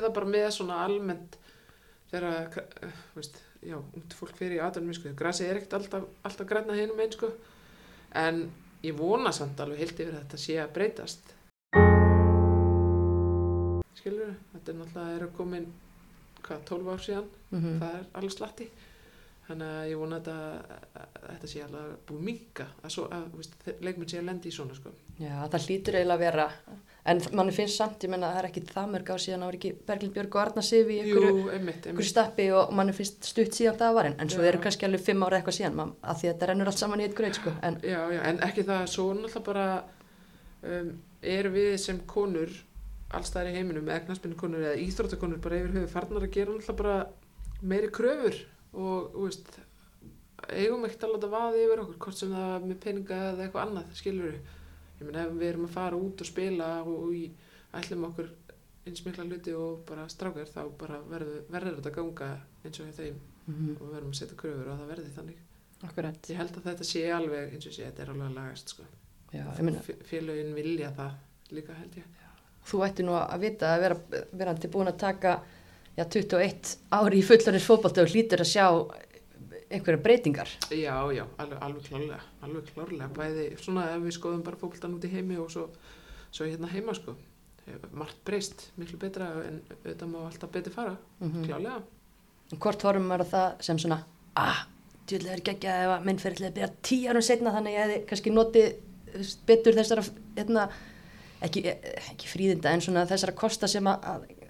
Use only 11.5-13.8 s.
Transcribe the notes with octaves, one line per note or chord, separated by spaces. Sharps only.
F2 G#3 C#6 A#6